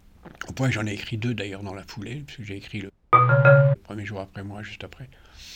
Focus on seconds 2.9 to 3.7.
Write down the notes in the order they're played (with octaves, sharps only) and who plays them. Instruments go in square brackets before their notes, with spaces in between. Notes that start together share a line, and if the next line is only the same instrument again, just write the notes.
[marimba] B2
C#3
C#3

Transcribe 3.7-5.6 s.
premier jour après moi, juste après.